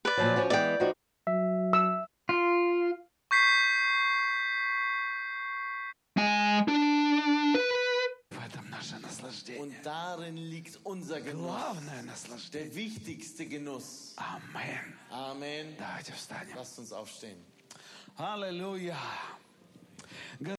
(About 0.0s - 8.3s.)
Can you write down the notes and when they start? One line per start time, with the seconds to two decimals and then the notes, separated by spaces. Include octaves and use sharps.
0.05 B4 D5
0.17 A#2 F3 F#3
0.36 F3 C#4 F#4
0.50 E3 G#3 B3 D5 G5
0.80 F3 D#4 F#4
1.27 F#3 E5
1.73 E6
2.29 F4
3.31 C#6 G6 B6 C7
6.17 G#3 G#5
6.68 D4
7.55 B4